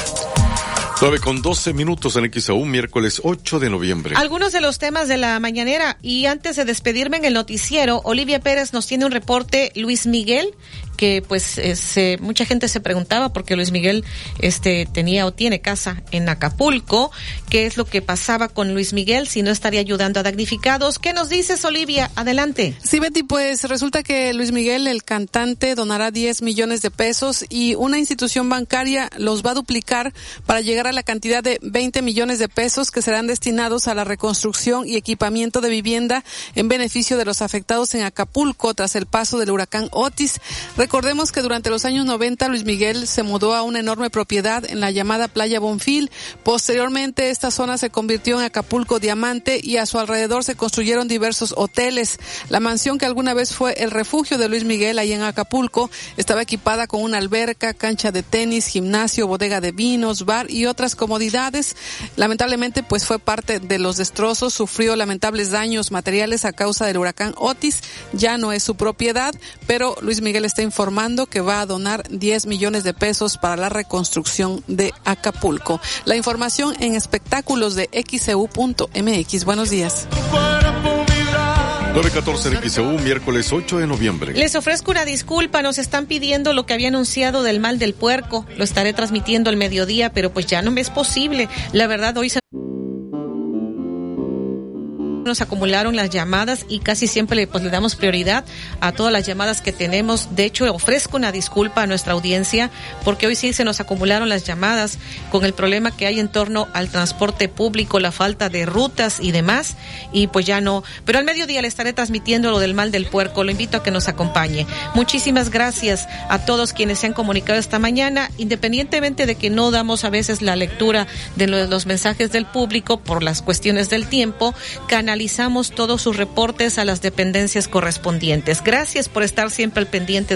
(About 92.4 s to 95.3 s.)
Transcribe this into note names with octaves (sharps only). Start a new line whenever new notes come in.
C2
D3
D#2
A2
F2
C2
D2
D2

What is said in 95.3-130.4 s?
nos acumularon las llamadas y casi siempre pues, le damos prioridad a todas las llamadas que tenemos. De hecho, ofrezco una disculpa a nuestra audiencia porque hoy sí se nos acumularon las llamadas con el problema que hay en torno al transporte público, la falta de rutas y demás. Y pues ya no. Pero al mediodía le estaré transmitiendo lo del mal del puerco. Lo invito a que nos acompañe. Muchísimas gracias a todos quienes se han comunicado esta mañana, independientemente de que no damos a veces la lectura de los mensajes del público por las cuestiones del tiempo, canalizamos todos sus reportes a las dependencias correspondientes. Gracias por estar siempre al pendiente